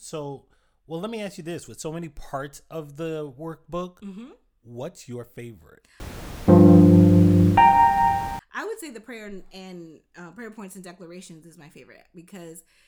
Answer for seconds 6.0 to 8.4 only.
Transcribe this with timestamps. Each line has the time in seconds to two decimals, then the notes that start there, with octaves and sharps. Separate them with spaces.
6.48 G2 F3
7.57 G5 A#5